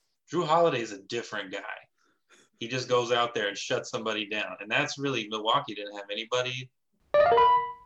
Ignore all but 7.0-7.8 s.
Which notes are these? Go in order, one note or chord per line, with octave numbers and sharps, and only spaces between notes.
D5
D#5
F5
A#4
B5